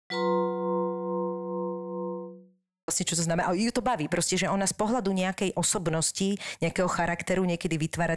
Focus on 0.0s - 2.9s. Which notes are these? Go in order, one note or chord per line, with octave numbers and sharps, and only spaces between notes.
F#3 F4 B4 A#5 C6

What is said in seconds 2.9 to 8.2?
vlastne čo to znamená. A ju to baví, proste, že ona z pohľadu nejakej osobnosti, nejakého charakteru niekedy vytvára